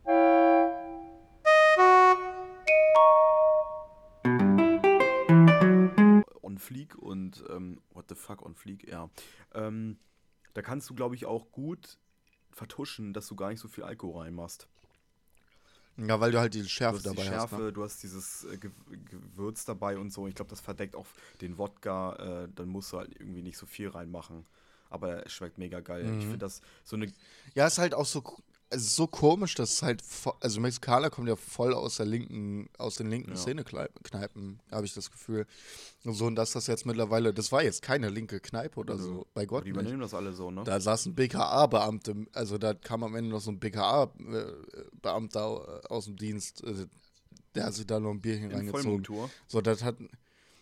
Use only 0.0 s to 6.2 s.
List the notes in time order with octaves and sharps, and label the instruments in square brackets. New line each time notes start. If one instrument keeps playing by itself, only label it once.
[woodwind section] E4 C#5 F5 G5
[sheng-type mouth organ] D#5
F#4
[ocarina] D#5 [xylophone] C#7 D#7
[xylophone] A#5 C#6
[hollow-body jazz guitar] B2
G2
E4
G4
C5
E3
D5
F#3
G#3